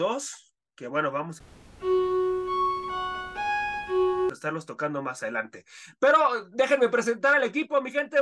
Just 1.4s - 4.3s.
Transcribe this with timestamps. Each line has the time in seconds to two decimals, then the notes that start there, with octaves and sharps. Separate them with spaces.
1.81 F#4
2.48 C#6
2.90 F#5
3.36 G#5
3.87 F#4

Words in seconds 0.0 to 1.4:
dos, que bueno, vamos